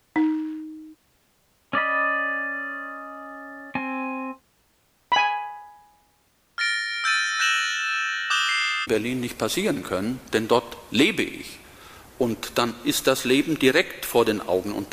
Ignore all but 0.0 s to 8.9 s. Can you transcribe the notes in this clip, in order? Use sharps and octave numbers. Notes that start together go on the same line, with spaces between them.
D#4
C#4 D5 D#5 B5
C4 G#5
G#5 B5
F6 A6 A#6 D7
E6 G6 A6 D#7
F#6 G6 A#6 E7 F#7
D6 D#6 F#6 G6 E7 G7
C7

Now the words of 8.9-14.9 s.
Berlin nicht passieren können, denn dort lebe ich. Und dann ist das Leben direkt vor den Augen. Und